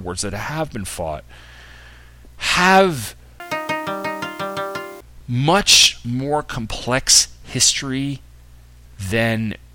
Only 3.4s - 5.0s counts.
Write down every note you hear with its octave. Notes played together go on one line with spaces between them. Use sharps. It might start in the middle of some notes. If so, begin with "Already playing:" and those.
Already playing: F4
D#4
D#4
G3
D#4
F4
G3
G3
F4